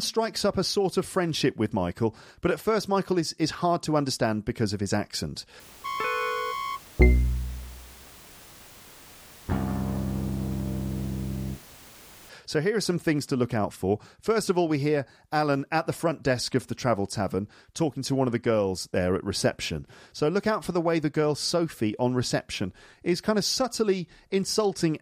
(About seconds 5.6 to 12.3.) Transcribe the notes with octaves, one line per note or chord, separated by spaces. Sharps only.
C6 C#6
A4 B4
B1 B2 C7
C2 F#2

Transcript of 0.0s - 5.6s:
strikes up a sort of friendship with Michael, but at first Michael is, is hard to understand because of his accent.